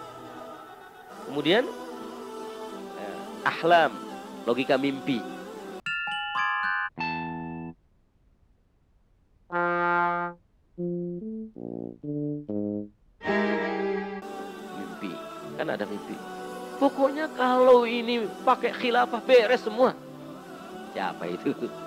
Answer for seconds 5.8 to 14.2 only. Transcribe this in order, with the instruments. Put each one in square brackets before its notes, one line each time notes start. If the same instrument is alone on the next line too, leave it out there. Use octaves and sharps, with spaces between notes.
[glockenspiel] F6 A6 E7 F7
G#5 F#7
C6 D6 D#6 G#6 A6 D7
F#6 G6 A6
[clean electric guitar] E2 A5
[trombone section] F3
[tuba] F3
A3
A#1
D3
G#2
[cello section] G#3 D#4 E4 G4 G#4 A#4
G3 G4 G#4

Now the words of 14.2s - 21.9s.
Mimpi, kan ada mimpi. Pokoknya kalau ini pakai khilafah beres semua. Siapa itu?